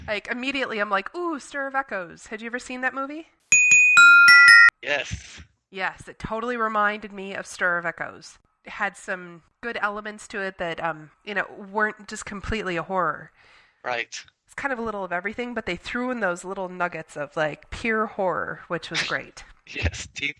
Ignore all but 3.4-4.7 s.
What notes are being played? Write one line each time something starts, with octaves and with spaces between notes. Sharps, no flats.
D#7
D#7
F6
B6
A#6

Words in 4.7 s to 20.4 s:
Yes. Yes, it totally reminded me of Stir of Echoes. It had some good elements to it that um, you know, weren't just completely a horror. Right. It's kind of a little of everything, but they threw in those little nuggets of like pure horror, which was great. Yes. Teeth